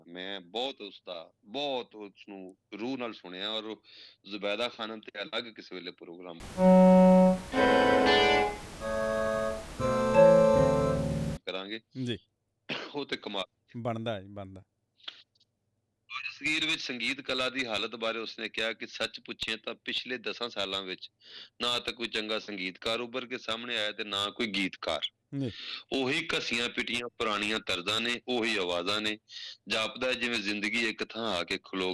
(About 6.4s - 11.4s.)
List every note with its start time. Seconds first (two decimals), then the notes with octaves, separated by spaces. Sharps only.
6.56 F#3
7.54 A2 G#3 C4 C#4 A4 B4 F#5 G6
8.06 D4 G#4
8.81 A3 C#5 D#6
9.80 B2 A3 C5 D6 E6
10.14 E3 C#5 A5
10.54 A1 D2 C4